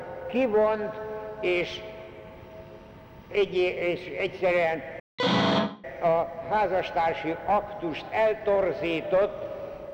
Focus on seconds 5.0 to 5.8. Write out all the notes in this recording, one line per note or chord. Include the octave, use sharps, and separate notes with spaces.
F#3 G#3 C#4 E4 B4